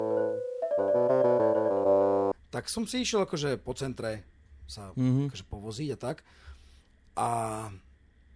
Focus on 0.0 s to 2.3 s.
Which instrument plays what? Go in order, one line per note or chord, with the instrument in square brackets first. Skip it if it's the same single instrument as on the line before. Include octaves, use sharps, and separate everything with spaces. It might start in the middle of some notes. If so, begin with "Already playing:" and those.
Already playing: [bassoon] A2 [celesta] B4
[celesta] B4
C5
E5
D5
[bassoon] G2 [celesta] C5
[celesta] D5
[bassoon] B2
[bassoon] C3 [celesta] E5
[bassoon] B2 [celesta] D5
[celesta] C5
[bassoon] A2 [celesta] D5
[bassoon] A2 [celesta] C5
[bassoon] G2 [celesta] D5
[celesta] C5
[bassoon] G2 [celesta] D5
[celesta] C5
D5